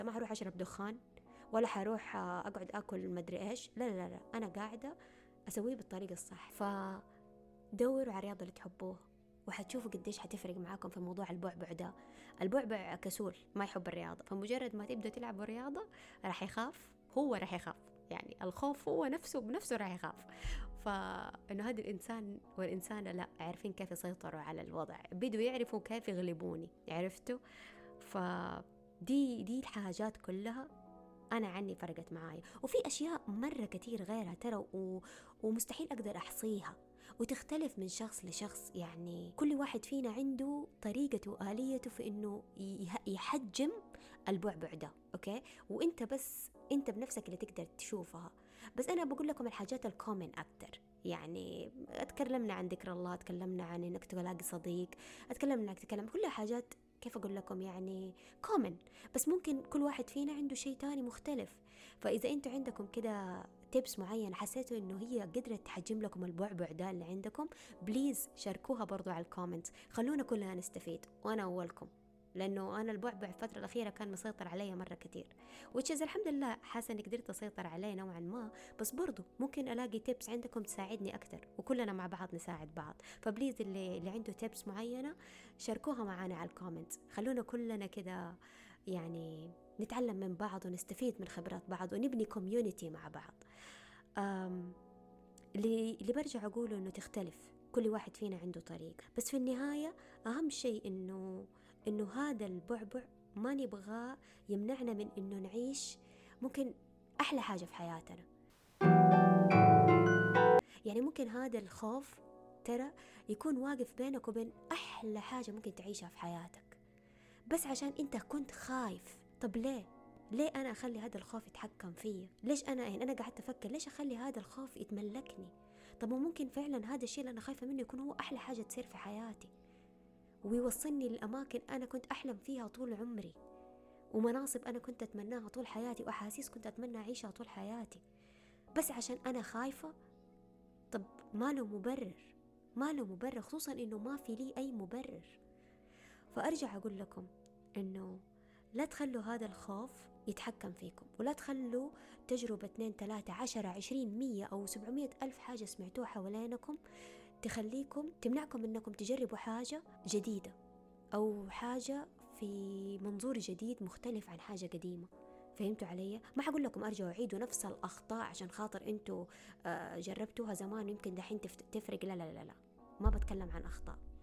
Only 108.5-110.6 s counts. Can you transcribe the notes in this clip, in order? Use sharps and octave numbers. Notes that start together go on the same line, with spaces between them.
E3 F#3 A#3 G4
D5 G5 A5
F#1 A2 F#4 E5 D7
E4 F4
F#6
F#4 A4 B4 G5 A#5 B5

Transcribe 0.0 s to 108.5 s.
ما حروح أشرب دخان ولا حروح أقعد آكل مدري إيش. لا لا لا أنا قاعدة أسويه بالطريقة الصح. فدوروا على الرياضة اللي تحبوها وحتشوفوا قديش حتفرق معاكم في موضوع البعبع ده. البعبع كسول ما يحب الرياضة. فمجرد ما تبدأ تلعبوا رياضة راح يخاف. هو راح يخاف. يعني الخوف هو نفسه بنفسه راح يخاف. فإنه هذا الإنسان والإنسانة لا عارفين كيف يسيطروا على الوضع. بدوا يعرفوا كيف يغلبوني عرفتوا؟ فدي دي الحاجات كلها أنا عني فرقت معاي وفي أشياء مرة كتير غيرها ترى و... ومستحيل أقدر أحصيها. وتختلف من شخص لشخص. يعني كل واحد فينا عنده طريقته وآليته في إنه يحجم البعبع ده okay؟ وإنت بس أنت بنفسك اللي تقدر تشوفها. بس أنا بقول لكم الحاجات ال common أكتر. يعني تكلمنا عن ذكر الله تكلمنا عن إنك تلاقي صديق اتكلم إنك تتكلم كلها حاجات كيف أقول لكم؟ يعني common بس ممكن كل واحد فينا عنده شيء تاني مختلف. فإذا أنتوا عندكم كده tips معينة حسيتوا إنه هي قدرت تحجم لكم البعبع ده اللي عندكم please شاركوها برضو على ال comment خلونا كلنا نستفيد وأنا أولكم لأنه أنا البعبع الفترة الأخيرة كان مسيطر علي مرة كتير. وتشيز الحمد لله حاسة إني قدرت أسيطر عليه نوعا ما بس برضو ممكن ألاقي tips عندكم تساعدني أكتر وكلنا مع بعض نساعد بعض. ف please اللي, اللي عنده tips معينة شاركوها معانا على ال comment خلونا كلنا كده يعني نتعلم من بعض ونستفيد من خبرات بعض ونبني community مع بعض. اللي اللي برجع أقوله إنه تختلف. كل واحد فينا عنده طريقة. بس في النهاية أهم شيء إنه إنه هذا البعبع ما نبغاه يمنعنا من إنه نعيش ممكن أحلى حاجة في حياتنا.